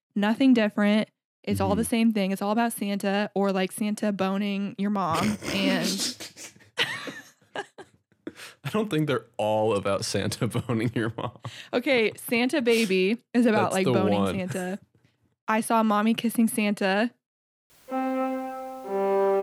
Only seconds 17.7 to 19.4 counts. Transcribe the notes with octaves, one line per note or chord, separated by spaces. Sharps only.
C4
G3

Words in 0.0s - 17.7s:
nothing different. It's all the same thing. It's all about Santa or like Santa boning your mom and I don't think they're all about Santa boning your mom. Okay, Santa Baby is about That's like boning one. Santa. I saw mommy kissing Santa,